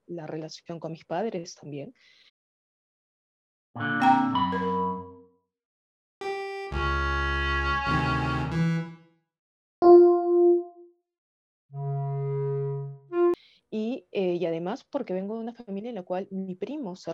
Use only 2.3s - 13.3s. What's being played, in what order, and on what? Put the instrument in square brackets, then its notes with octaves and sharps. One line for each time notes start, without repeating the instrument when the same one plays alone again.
[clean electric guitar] A#2 D3
[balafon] C4 G5 A#5
[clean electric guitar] F#2 B5
[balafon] A#4
[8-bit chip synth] G4
[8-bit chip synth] C#2 [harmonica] C#4
[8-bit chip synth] D2 C3 D#3
E3
[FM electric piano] F4
[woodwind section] C#3
F4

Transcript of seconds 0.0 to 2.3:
la relación con mis padres también.